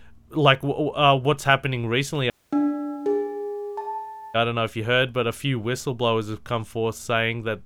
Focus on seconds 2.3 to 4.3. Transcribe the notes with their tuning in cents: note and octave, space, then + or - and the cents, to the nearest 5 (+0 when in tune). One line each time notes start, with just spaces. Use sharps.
D4 -5
G#4 -20
A5 +0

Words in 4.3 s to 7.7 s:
I don't know if you heard, but a few whistleblowers have come forth saying that